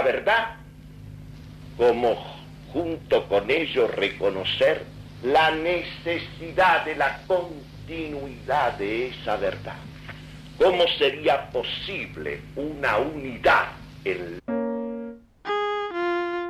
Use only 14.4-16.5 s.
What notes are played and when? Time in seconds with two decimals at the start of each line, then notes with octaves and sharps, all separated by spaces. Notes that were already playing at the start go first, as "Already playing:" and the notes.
14.48 A#3 C#4
15.45 G#4
15.93 F4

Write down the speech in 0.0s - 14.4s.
verdad como junto con ello reconocer la necesidad de la continuidad de esa verdad. ¿Cómo sería posible una unidad en